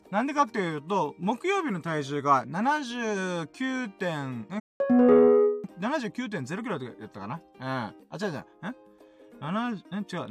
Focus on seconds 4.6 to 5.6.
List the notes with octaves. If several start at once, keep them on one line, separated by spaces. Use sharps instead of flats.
C#5
B3
B4
G#4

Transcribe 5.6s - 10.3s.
?79.0 キロだったかな？うん。あ、違う違う。ん ?70、ん違う。